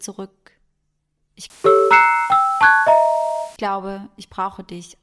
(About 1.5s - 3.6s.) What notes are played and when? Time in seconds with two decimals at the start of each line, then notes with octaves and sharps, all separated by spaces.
1.64 G4 A4 C#5 E6
1.91 A#5 E6 F#6 C7 C#7 E7
2.30 G5 E6
2.61 A5 C#6 F#6 G#6
2.87 D#5 E5 A#5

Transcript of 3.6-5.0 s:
glaube, ich brauche dich